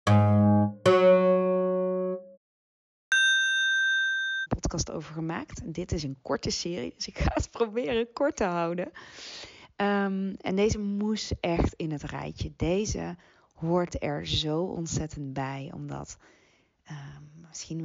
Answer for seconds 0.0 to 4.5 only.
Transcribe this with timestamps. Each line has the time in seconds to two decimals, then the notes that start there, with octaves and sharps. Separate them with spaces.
0.07 G#2
0.86 F#3
3.12 G6